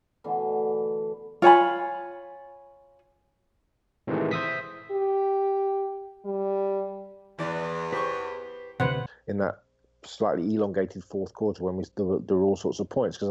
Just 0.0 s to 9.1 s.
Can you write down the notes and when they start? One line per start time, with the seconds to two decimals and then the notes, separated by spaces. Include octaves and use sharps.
0.24 B2 D3 E3 A3
1.42 F4 C#5 G#5 B5
4.07 A2 C3 D#3 E3 G#3 A3
4.31 C5 E5 D#6 B6
4.91 G4
6.25 G3
7.39 E2 E3 D5
7.93 G4 B4 C5 C#6
8.80 D2 G2 C3 B4 C5 F#5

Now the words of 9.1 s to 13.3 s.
in that slightly elongated fourth quarter when we there were, there were all sorts of points because